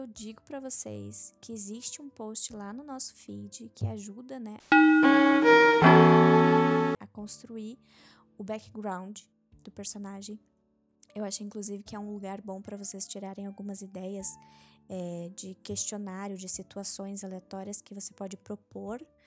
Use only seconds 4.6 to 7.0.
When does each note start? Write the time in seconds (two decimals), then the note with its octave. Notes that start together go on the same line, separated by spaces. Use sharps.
4.72 D#4
5.02 C#4
5.44 A#4
5.82 E3 B3 C#4 F#4 A4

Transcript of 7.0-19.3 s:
a construir o background do personagem. Eu acho, inclusive, que é um lugar bom para vocês tirarem algumas ideias é, de questionário, de situações aleatórias que você pode propor